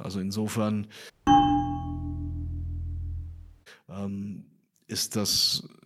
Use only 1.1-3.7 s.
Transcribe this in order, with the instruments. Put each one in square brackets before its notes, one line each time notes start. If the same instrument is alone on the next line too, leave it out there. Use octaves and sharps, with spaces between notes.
[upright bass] E1 E3 [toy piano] D4 C#6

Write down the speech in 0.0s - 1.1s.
Also insofern,